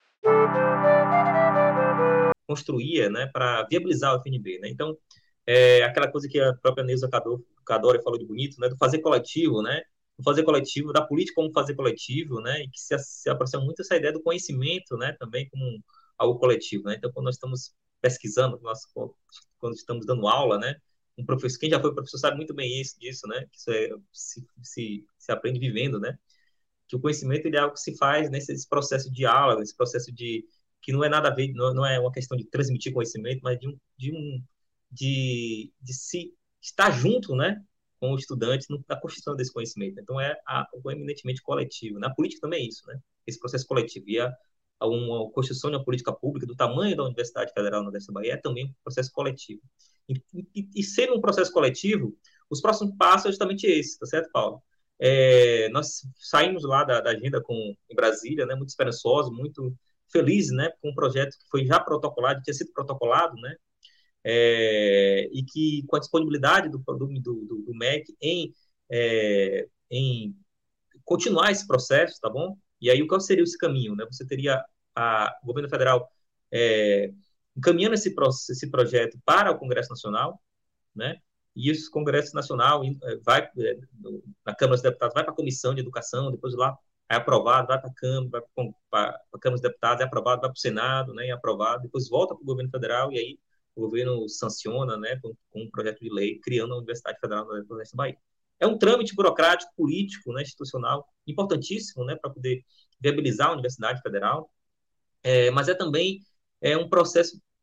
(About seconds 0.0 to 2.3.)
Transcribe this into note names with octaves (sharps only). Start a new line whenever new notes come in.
C3 E3 G3 D4 A4
C5
D5
F5
F5
E5
D5
C5
B4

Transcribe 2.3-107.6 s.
construir, né, para viabilizar o FNB. Né? Então, é aquela coisa que a própria Neuza Cadore falou de bonito, né, do fazer coletivo, né, fazer coletivo, da política como fazer coletivo, né, e que se, se aproxima muito essa ideia do conhecimento, né, também como algo coletivo, né, então quando nós estamos pesquisando, nós, quando estamos dando aula, né, um professor, quem já foi professor sabe muito bem isso, disso, né, que isso é, se, se, se aprende vivendo, né, que o conhecimento ele é algo que se faz nesse processo de aula, nesse processo de que não é nada a ver, não, não é uma questão de transmitir conhecimento, mas de um, de um de, de se estar junto, né, com o estudante na construção desse conhecimento. Então é algo eminentemente coletivo. Na política também é isso, né? Esse processo coletivo e a, a uma construção de uma política pública do tamanho da Universidade Federal Nordeste da Bahia é também um processo coletivo. E, e, e sendo um processo coletivo, os próximos passos é justamente esse, tá certo, Paulo? É, nós saímos lá da, da, agenda com, em Brasília, né, muito esperançosos, muito felizes, né, com um projeto que foi já protocolado, tinha sido protocolado, né, é, e que com a disponibilidade do, do, do, do MEC em, é, em continuar esse processo, tá bom? E aí, qual seria esse caminho, né? Você teria a, o governo federal é, encaminhando esse, esse projeto para o Congresso Nacional, né? E esse Congresso Nacional é, vai, é, na Câmara dos Deputados, vai para a Comissão de Educação, depois lá é aprovado, vai para a Câmara, vai para a Câmara dos Deputados, é aprovado, vai para o Senado, né? É aprovado, depois volta para o governo federal, e aí o governo sanciona, né, com, com, um projeto de lei, criando a Universidade Federal do Nordeste da Bahia. É um trâmite burocrático, político, né, institucional, importantíssimo, né, para poder viabilizar a Universidade Federal, é, mas é também é um processo